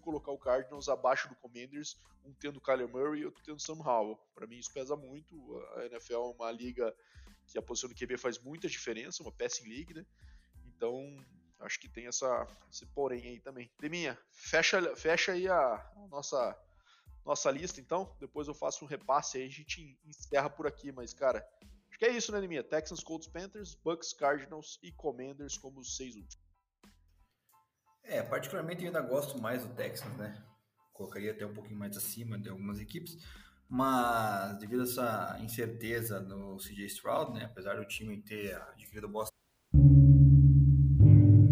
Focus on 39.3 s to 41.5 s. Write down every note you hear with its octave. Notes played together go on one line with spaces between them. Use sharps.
D2 C#3
G#2 B2 D3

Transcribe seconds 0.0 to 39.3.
colocar o Cardinals abaixo do Commanders, um tendo Kyler Murray e outro tendo Sam Howell. Para mim isso pesa muito. A NFL é uma liga que a posição do QB faz muita diferença, uma passing league, né? Então, Acho que tem essa, esse porém aí também. Deminha, fecha, fecha aí a, a nossa, nossa lista, então. Depois eu faço um repasse aí, a gente encerra por aqui. Mas, cara, que é isso, né, Deminha? Texans, Colts, Panthers, Bucks, Cardinals e Commanders como os seis últimos. É, particularmente eu ainda gosto mais do Texans, né? Colocaria até um pouquinho mais acima de algumas equipes. Mas devido a essa incerteza no CJ Stroud, né, apesar do time ter adquirido boas